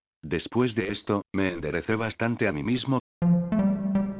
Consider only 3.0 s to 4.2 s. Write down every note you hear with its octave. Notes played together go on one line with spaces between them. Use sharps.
F3
A3
G3
G3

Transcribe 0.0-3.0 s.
Después de esto, me enderecé bastante a mí mismo.